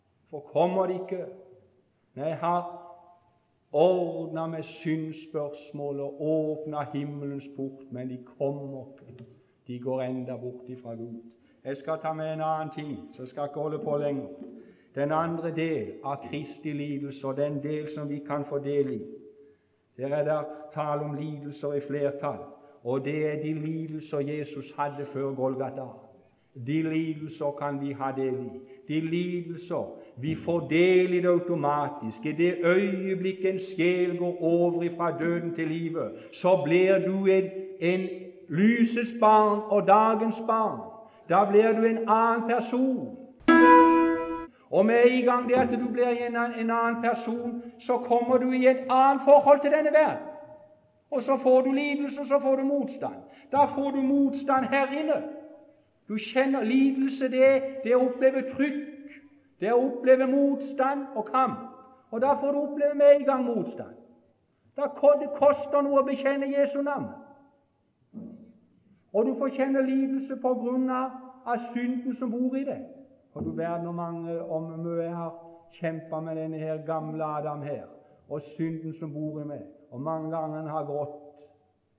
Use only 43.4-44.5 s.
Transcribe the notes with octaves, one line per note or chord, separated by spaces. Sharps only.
E4
B4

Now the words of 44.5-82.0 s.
Og med en gang det at du blir en, en annen person, så kommer du i et annet forhold til denne verden. Og så får du lidelse, og så får du motstand. Da får du motstand her inne. Du kjenner lidelse, det, det å oppleve trykk, det er å oppleve motstand og kamp. Og da får du oppleve med en gang motstand. Da det koster noe å bekjenne Jesu navn. Og du får kjenne lidelse på grunn av, synden som bor i deg. Og du verden hvor mange om jeg har kjempa med denne her gamle Adam her, og synden som bor i meg, og mange ganger han har grått.